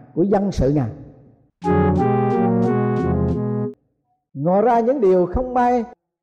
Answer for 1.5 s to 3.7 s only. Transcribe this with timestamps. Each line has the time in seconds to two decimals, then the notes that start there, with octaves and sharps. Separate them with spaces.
1.64 F2 D3 F#3 G#4
1.98 B2 G#3 G4
2.32 A#2 F#3 A#3
2.64 B2 G#3 F#4
2.98 E2 C3 F3 G#3
3.30 B2 G#3